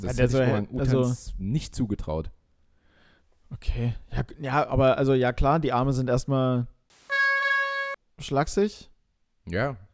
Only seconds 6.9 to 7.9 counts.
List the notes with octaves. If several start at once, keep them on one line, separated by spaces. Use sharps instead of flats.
C#5
C#5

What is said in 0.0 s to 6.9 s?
Das der hätte ich so- Orang-Utans also- nicht zugetraut. Okay. Ja, ja, aber also ja klar, die Arme sind erstmal